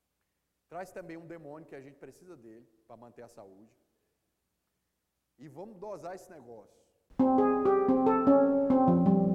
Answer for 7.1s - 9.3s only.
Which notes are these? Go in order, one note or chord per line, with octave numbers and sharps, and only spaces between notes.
C4
G#4
G4
C4
A4
C#4
C4
F3
G3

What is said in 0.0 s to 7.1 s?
traz também um demônio que a gente precisa dele para manter a saúde, e vamos dosar esse negócio.